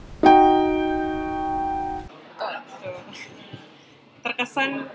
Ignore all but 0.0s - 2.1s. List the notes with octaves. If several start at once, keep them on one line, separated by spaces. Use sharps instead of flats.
D#4 F#4 G5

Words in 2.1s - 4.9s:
betul. Betul. Terkesan